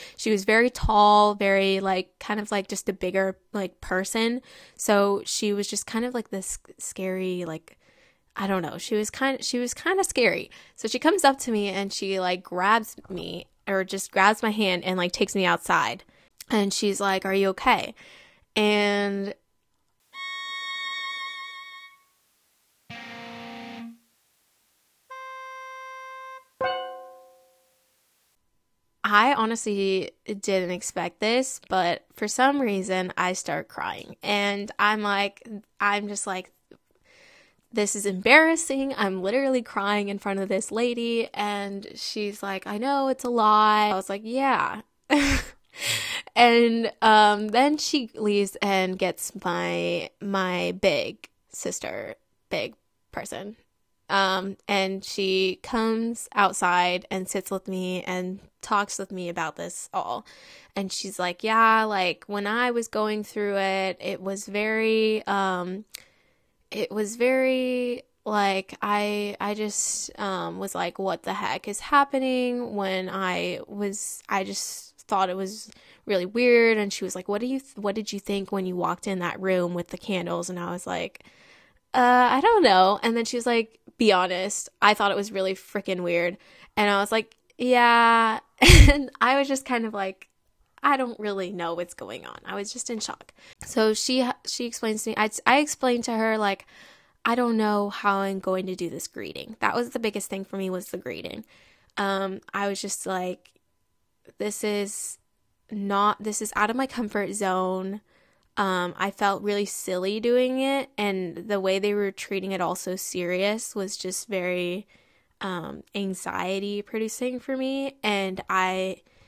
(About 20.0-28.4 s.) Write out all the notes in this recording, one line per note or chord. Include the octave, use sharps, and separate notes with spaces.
C#6 A#6
A#3 C4
C5
C5 F#5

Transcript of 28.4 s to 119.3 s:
I honestly didn't expect this, but for some reason I start crying. And I'm like, I'm just like, this is embarrassing. I'm literally crying in front of this lady. And she's like, I know it's a lie. I was like, yeah. and um, then she leaves and gets my my big sister, big person um, and she comes outside and sits with me and talks with me about this all. And she's like, Yeah, like when I was going through it, it was very, um, it was very like I I just um was like what the heck is happening? When I was I just thought it was really weird. And she was like what do you th- what did you think when you walked in that room with the candles? And I was like uh I don't know. And then she was like be honest, I thought it was really freaking weird. And I was like, yeah. And I was just kind of like, I don't really know what's going on. I was just in shock. So she she explains to me. I I explained to her like I don't know how I'm going to do this greeting. That was the biggest thing for me was the greeting. Um, I was just like, this is not this is out of my comfort zone. Um, I felt really silly doing it, and the way they were treating it all so serious was just very um, anxiety producing for me. And I